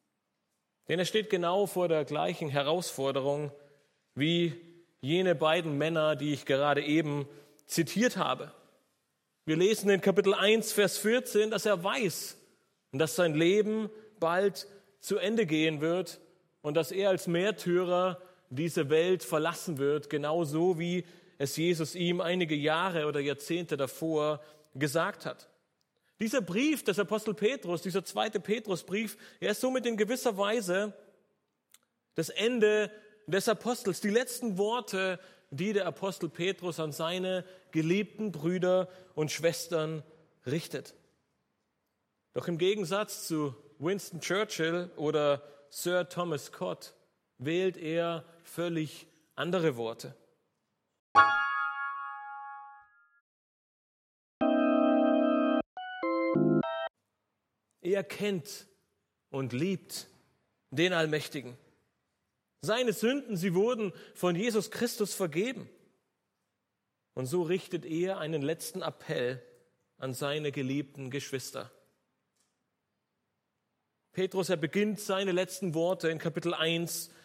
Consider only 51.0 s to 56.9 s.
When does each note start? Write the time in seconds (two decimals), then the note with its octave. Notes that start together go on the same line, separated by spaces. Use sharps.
51.15 G#5 C#6 D#6 F6 G#6
54.41 B3 C#4 D#4 D#5 E5 G5
55.77 F#5
56.03 E4 C5 C6
56.35 D#3 G#3 C4 E4 F4
56.63 E5 G5 A#5